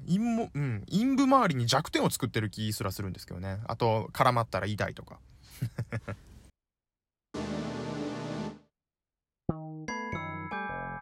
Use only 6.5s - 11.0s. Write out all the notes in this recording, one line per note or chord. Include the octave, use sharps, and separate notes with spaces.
D#2 B2 D#3 G#3 A3 D4
D#3
A3 B3 B5 G#6 C7
F#2 D#3 F3 E6 C#7
G3 A3 G#5 D6 G6
F1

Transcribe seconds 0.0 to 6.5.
陰謀、うん、陰部周りに弱点を作ってる気すらするんですけどね。あと、絡まったら痛いとか。